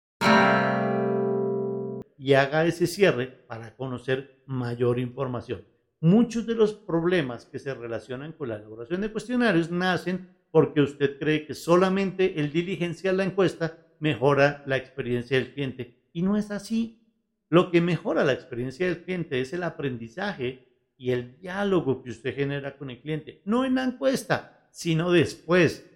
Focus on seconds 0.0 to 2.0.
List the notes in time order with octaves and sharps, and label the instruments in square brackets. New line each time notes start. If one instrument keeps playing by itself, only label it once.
[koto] C3 G3 A3 A#3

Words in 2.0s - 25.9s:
y haga ese cierre para conocer mayor información. Muchos de los problemas que se relacionan con la elaboración de cuestionarios nacen porque usted cree que solamente el diligenciar la encuesta mejora la experiencia del cliente. Y no es así. Lo que mejora la experiencia del cliente es el aprendizaje y el diálogo que usted genera con el cliente, no en la encuesta, sino después